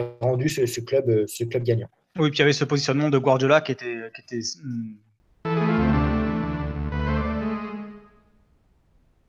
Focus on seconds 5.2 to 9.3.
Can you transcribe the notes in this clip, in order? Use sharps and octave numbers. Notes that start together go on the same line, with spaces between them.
E3 A4
G#4
A3
F4
D2 C4
C3 D4
A3
E3
D2
D2
D2
D2 B4
A3 C5
D5
A3
G#3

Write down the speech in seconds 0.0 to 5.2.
rendu ce, club, ce club gagnant. Oui, puis il y avait ce positionnement de Guardiola qui était, qui était hmm,